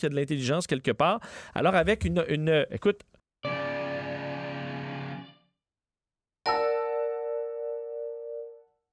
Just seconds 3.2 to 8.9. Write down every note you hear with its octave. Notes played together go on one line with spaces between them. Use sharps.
C#3 F3 D5
A#4 D5 F#5 A5 E6